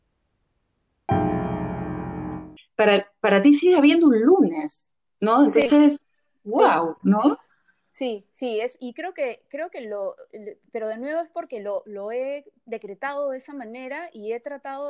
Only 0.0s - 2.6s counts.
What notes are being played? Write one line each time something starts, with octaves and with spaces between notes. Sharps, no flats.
F1 B1 G#3 F4 E5 G5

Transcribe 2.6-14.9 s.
para, para ti sigue habiendo un lunes, ¿no? Entonces, wow, ¿no? Sí, sí, es, y creo que, creo que lo, pero de nuevo es porque lo, lo, he decretado de esa manera y he tratado